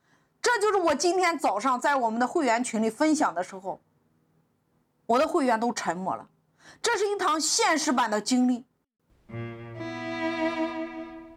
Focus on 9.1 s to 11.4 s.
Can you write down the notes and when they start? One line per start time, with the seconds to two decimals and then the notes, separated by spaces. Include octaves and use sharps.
9.30 A#2
9.77 B3 E4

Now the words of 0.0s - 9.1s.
这就是我今天早上在我们的会员群里分享的时候，我的会员都沉默了。这是一堂现实版的经历，